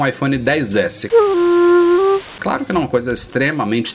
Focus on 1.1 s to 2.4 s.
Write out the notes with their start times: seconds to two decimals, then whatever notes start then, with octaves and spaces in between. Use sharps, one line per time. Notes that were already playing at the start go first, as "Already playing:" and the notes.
1.12 A#4
1.20 G#4
1.27 G4
1.34 F4
1.98 G4